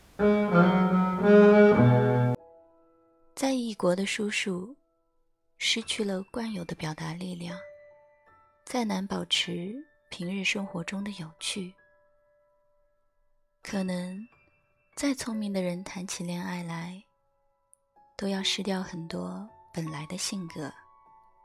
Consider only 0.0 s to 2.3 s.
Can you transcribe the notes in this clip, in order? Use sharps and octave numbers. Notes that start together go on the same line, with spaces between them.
G#3
F#3
F#3
G#3
B2